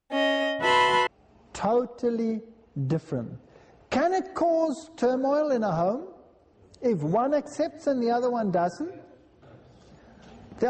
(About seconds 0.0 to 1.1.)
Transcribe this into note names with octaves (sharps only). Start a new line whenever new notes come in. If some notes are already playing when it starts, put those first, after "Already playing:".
C#4 D#5
F#4 B4 E5 A5 B5 C6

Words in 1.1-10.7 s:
Totally different. Can it cause turmoil in a home if one accepts and the other one doesn't? The